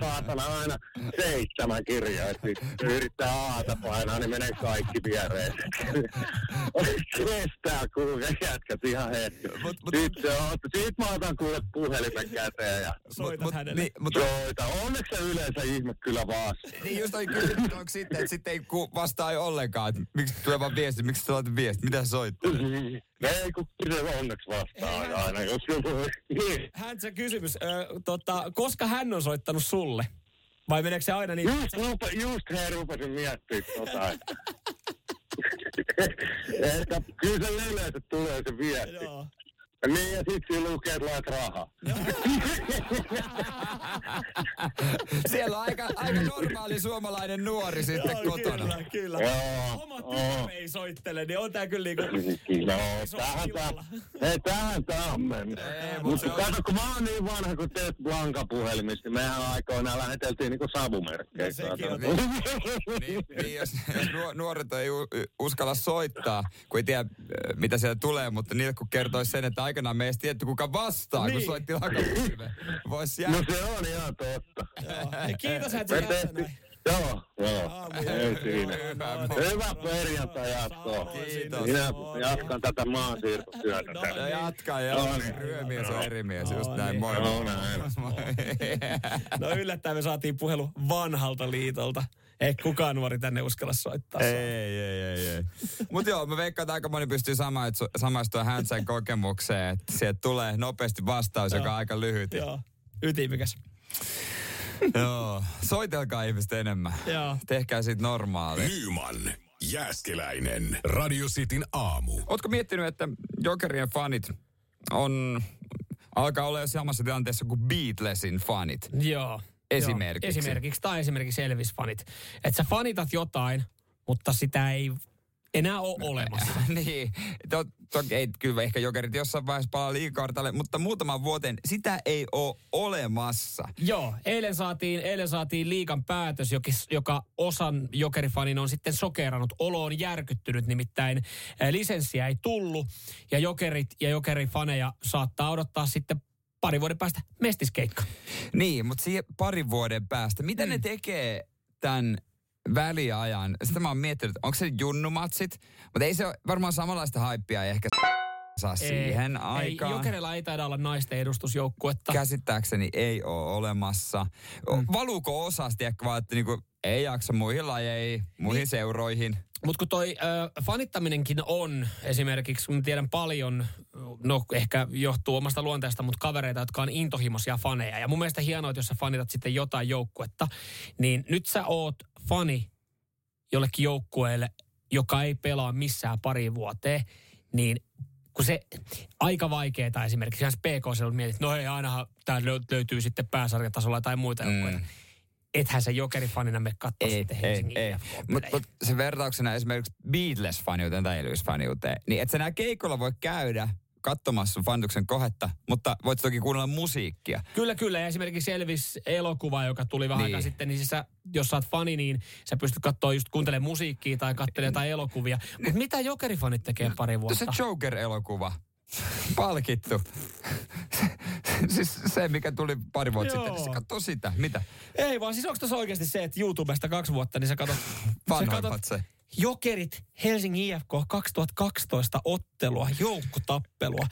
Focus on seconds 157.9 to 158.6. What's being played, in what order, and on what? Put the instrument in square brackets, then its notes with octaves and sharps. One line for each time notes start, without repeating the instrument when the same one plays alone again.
[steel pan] E6
C6
F#5